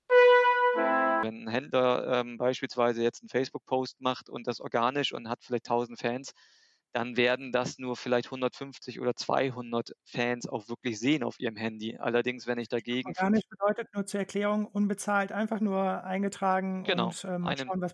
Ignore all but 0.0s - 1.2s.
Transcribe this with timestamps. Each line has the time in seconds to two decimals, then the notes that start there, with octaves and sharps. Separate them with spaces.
0.11 B4
0.74 A3 C4 E4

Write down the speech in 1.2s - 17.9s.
Wenn ein Händler ähm, beispielsweise jetzt einen Facebook-Post macht und das organisch und hat vielleicht 1000 Fans, dann werden das nur vielleicht 150 oder 200 Fans auch wirklich sehen auf ihrem Handy. Allerdings, wenn ich dagegen... Organisch bedeutet nur zur Erklärung unbezahlt, einfach nur eingetragen genau, und ähm, einen, schauen, was